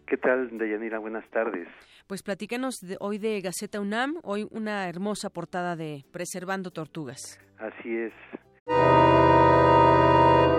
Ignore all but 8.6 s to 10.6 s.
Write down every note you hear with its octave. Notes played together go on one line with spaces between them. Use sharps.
E2 C3 D#4 B4 A#5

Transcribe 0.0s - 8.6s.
¿Qué tal, Deyanira? Buenas tardes. Pues platícanos hoy de Gaceta UNAM, hoy una hermosa portada de Preservando Tortugas. Así es.